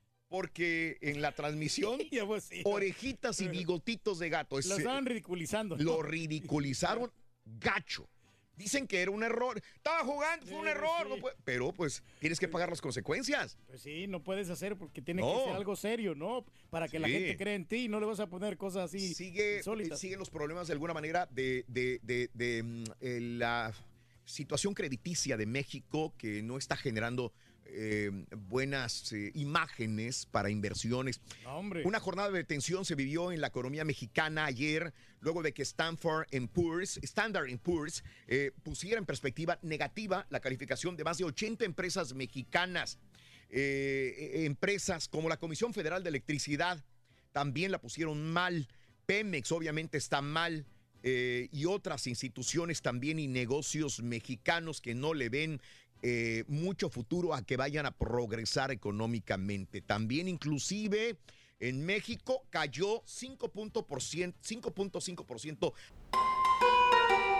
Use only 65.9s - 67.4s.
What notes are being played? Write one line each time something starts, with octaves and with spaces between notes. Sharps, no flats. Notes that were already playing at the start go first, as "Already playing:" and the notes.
C6
C6
B4
A#4
G4